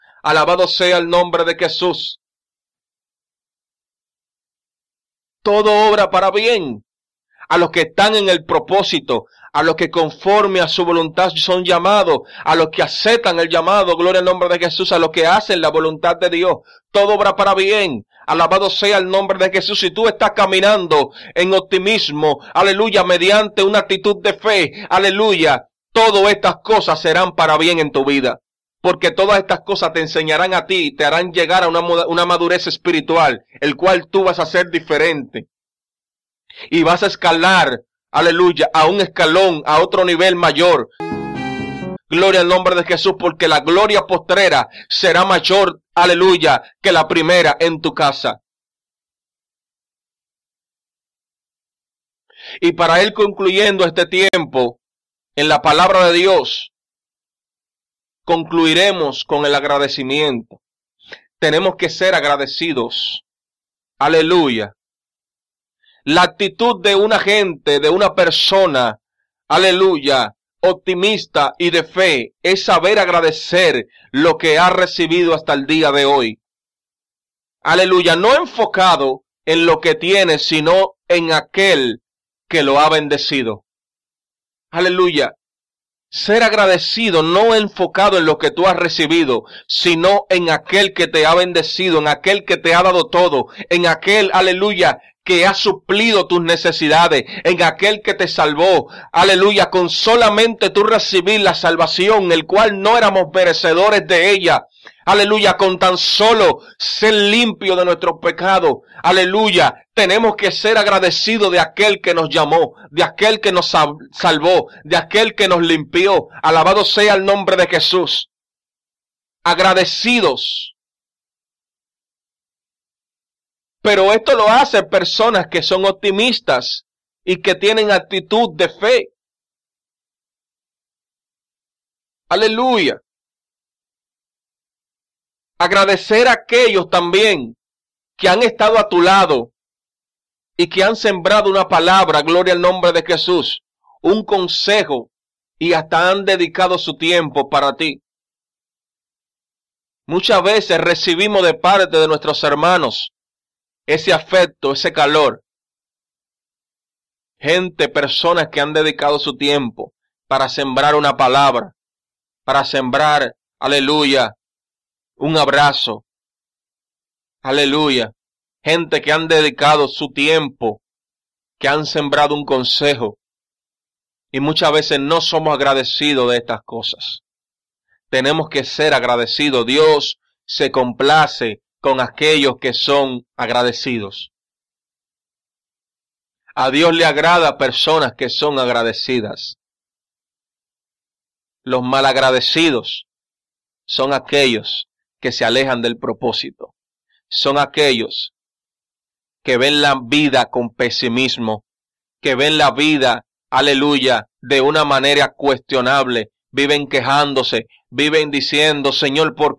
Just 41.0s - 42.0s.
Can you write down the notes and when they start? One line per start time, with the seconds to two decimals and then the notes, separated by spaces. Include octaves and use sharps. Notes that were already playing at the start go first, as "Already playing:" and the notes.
Already playing: E3 G#4 G#5
41.11 C#2
41.34 C3 G4 G5
41.58 C#2
41.82 F#3